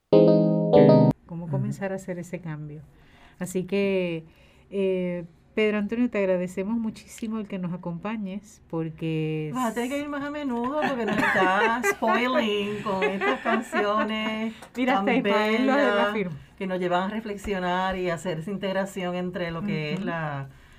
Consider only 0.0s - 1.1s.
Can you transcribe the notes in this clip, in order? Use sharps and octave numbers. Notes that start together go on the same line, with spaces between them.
E3 G#3 C4 D#4
D#4
C3 D#3 G#3 B3 D4
D#4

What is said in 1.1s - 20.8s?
cómo comenzar a hacer ese cambio. Así que, eh, Pedro Antonio, te agradecemos muchísimo el que nos acompañes porque... Vas a tener que ir más a menudo porque nos está spoiling con estas canciones Mira, que nos llevan a reflexionar y hacer esa integración entre lo que es la...